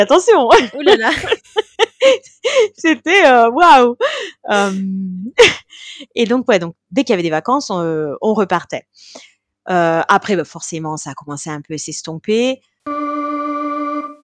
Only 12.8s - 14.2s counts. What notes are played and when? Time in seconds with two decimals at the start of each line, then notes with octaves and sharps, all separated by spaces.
12.87 D4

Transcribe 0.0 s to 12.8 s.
Attention. Oh là là. c'était euh, waouh. Wow. Et donc ouais, donc dès qu'il y avait des vacances, on, euh, on repartait. Euh, après, bah, forcément, ça a commencé un peu à s'estomper.